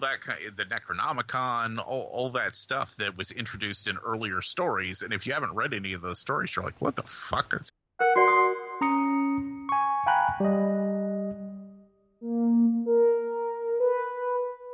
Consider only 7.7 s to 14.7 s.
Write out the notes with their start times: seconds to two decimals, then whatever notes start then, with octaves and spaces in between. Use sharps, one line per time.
8.00 A#4 F#5
8.16 F#4 D5 F#5 C6
8.28 D#6
8.81 C#4 A#5 D#6 C#7
9.69 G#5 C#6
10.06 F5 G5 G#5 A#5 B5 F#6
10.40 G3 D#5
12.21 A#3
12.86 A#4
13.80 B4